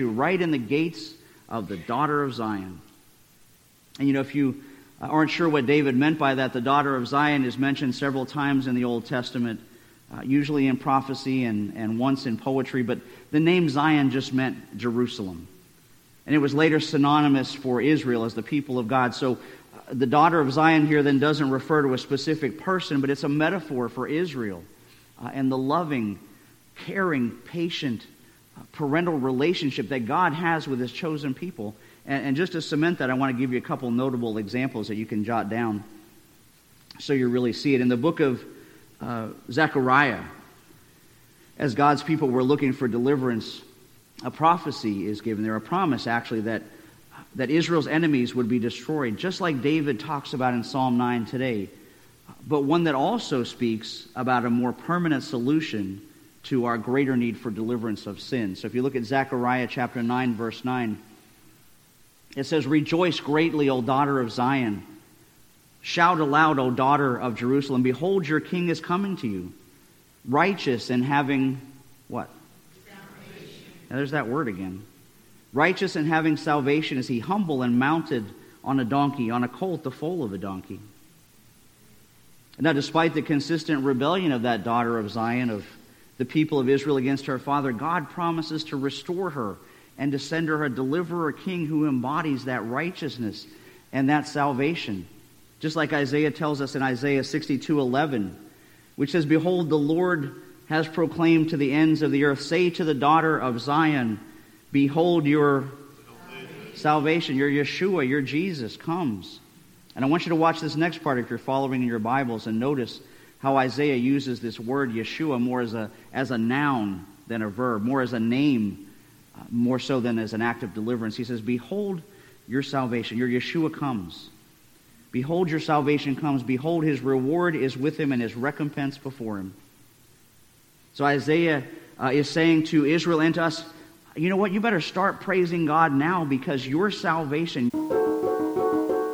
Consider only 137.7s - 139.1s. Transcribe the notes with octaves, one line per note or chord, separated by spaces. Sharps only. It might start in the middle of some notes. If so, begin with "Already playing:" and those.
D#4
F#4 A4 C5
D#4
F#4 A4 C5
D#4
F#4 A4 C5
D#4
F#4 A4 C5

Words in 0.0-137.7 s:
you right in the gates of the daughter of Zion. And you know, if you aren't sure what David meant by that, the daughter of Zion is mentioned several times in the Old Testament, uh, usually in prophecy and, and once in poetry, but the name Zion just meant Jerusalem. And it was later synonymous for Israel as the people of God. So uh, the daughter of Zion here then doesn't refer to a specific person, but it's a metaphor for Israel uh, and the loving, caring, patient, parental relationship that God has with his chosen people. And, and just to cement that, I want to give you a couple notable examples that you can jot down so you really see it. In the book of uh, Zechariah, as God's people were looking for deliverance, a prophecy is given there, a promise actually that, that Israel's enemies would be destroyed, just like David talks about in Psalm 9 today, but one that also speaks about a more permanent solution to our greater need for deliverance of sin. So if you look at Zechariah chapter 9, verse 9, it says, Rejoice greatly, O daughter of Zion. Shout aloud, O daughter of Jerusalem. Behold, your king is coming to you, righteous and having what? Now, there's that word again. Righteous and having salvation is he, humble and mounted on a donkey, on a colt, the foal of a donkey. Now, despite the consistent rebellion of that daughter of Zion, of the people of Israel against her father, God promises to restore her and to send her a deliverer, king who embodies that righteousness and that salvation. Just like Isaiah tells us in Isaiah 62 11, which says, Behold, the Lord has proclaimed to the ends of the earth, Say to the daughter of Zion, Behold, your salvation, your Yeshua, your Jesus comes. And I want you to watch this next part if you're following in your Bibles and notice how Isaiah uses this word Yeshua more as a, as a noun than a verb, more as a name, uh, more so than as an act of deliverance. He says, Behold your salvation, your Yeshua comes. Behold, your salvation comes. Behold, his reward is with him and his recompense before him. So Isaiah uh, is saying to Israel and to us, you know what? You better start praising God now because your salvation,